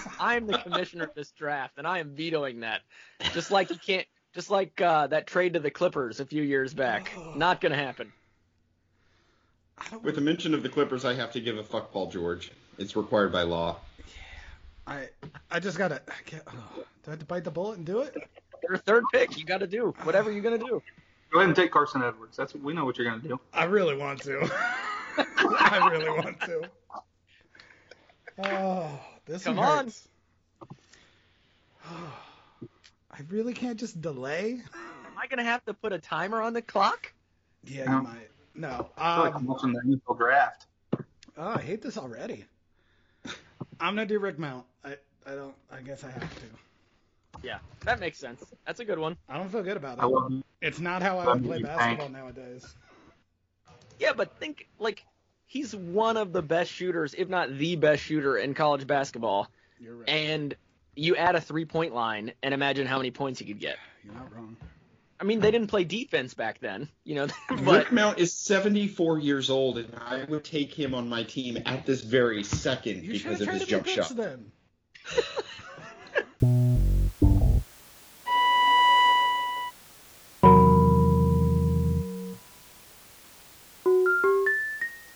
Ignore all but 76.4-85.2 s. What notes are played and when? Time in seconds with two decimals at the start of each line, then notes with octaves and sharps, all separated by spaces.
76.42 B2
76.75 F#1
77.22 D1 A#1 G2 D4
77.40 F1 B1
78.29 B5
80.43 E2 C3 D#3 F#3 A#4 B5
83.86 F#4
84.06 F6
84.24 G4
84.46 A6
84.81 A#6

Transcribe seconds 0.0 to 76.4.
I'm the commissioner of this draft, and I am vetoing that. Just like you can't. Just like uh, that trade to the Clippers a few years back. Not gonna happen. With the mention of the Clippers, I have to give a fuck Paul George. It's required by law. Yeah. I I just gotta. I can't, oh, do I have to bite the bullet and do it? Your third pick. You got to do whatever you're gonna do. Go ahead and take Carson Edwards. That's we know what you're gonna do. I really want to. I really want to. Oh, this Come one on. hurts. I really can't just delay. Am I gonna have to put a timer on the clock? Yeah, No. you might. No. I feel like I'm Um, watching the NFL draft. oh, I hate this already. I'm gonna do Rick Mount. I I don't. I guess I have to. Yeah, that makes sense. That's a good one. I don't feel good about I it. It's not how I would play basketball Hank. nowadays. Yeah, but think like he's one of the best shooters, if not the best shooter in college basketball. You're right. And you add a three point line and imagine how many points he could get. You're not wrong. I mean, they didn't play defense back then, you know, Rick Mount is 74 years old, and I would take him on my team at this very second You because of his jump picks shot. then.